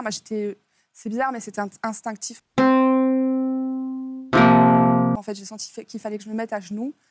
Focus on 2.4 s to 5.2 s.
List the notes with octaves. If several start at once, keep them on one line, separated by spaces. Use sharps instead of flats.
C4
C3 F3 A#3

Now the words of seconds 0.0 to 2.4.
Moi, j'étais. C'est bizarre, mais c'était in- instinctif.